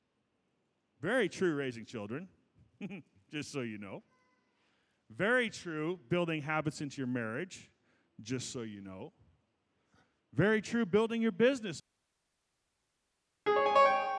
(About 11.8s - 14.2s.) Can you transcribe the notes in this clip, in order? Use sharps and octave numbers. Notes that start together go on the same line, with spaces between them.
G#4
C#5
G#5
C#5
G5